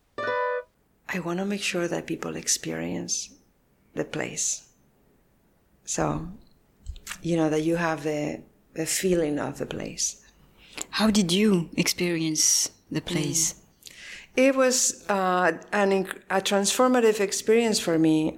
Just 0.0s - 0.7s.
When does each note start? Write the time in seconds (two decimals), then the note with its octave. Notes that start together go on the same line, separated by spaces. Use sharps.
0.18 D5
0.23 D#5
0.27 B4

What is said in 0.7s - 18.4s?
i want to make sure that people experience the place so you know that you have the the feeling of the place how did you experience the place mm. It was uh, an, a transformative experience for me.